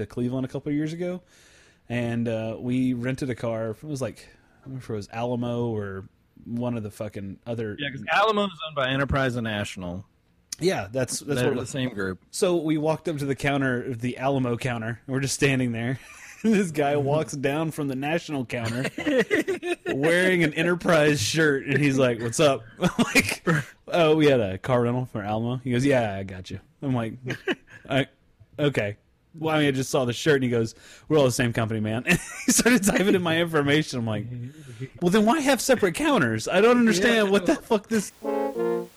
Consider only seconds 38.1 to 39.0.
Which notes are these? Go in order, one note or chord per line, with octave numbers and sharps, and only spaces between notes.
A3 C#4 G#4 C5
F3 A#3 F4 A#4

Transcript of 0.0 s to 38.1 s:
to Cleveland a couple of years ago, and uh, we rented a car. It was like I don't know if it was Alamo or one of the fucking other. Yeah, because Alamo is owned by Enterprise and National. Yeah, that's that's They're what the same group. So we walked up to the counter, the Alamo counter. and We're just standing there. this guy walks down from the national counter wearing an Enterprise shirt, and he's like, "What's up?" I'm like, "Oh, we had a car rental for Alamo." He goes, "Yeah, I got you." I'm like, I, "Okay." Well, I mean, I just saw the shirt, and he goes, "We're all the same company, man." And he started typing in my information. I'm like, "Well, then why have separate counters? I don't understand Yeah. what the fuck this